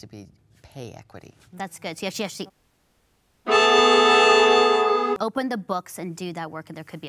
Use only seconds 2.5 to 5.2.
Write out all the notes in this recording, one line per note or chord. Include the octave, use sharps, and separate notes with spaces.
A3 B3 G#4 A5